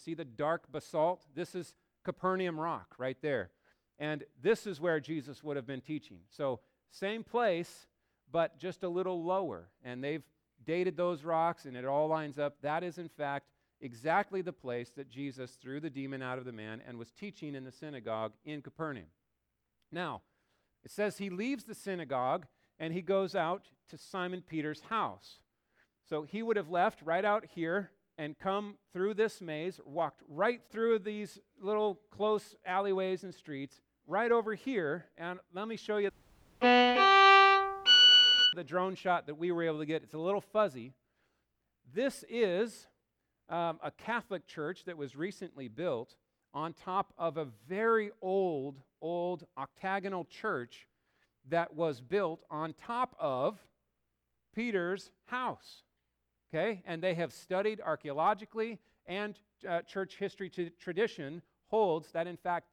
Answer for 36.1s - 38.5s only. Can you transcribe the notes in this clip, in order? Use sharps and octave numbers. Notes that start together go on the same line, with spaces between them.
B3
G4
F#6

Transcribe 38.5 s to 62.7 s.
the drone shot that we were able to get. It's a little fuzzy. This is um, a Catholic church that was recently built on top of a very old, old octagonal church that was built on top of Peter's house. Okay? And they have studied archaeologically, and uh, church history t- tradition holds that, in fact,